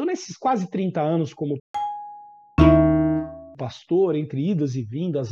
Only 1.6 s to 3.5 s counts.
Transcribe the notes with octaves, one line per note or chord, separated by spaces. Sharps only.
G#5
D#2 D#3 C#4 D#4 E4 E5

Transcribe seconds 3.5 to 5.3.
pastor, entre idas e vindas,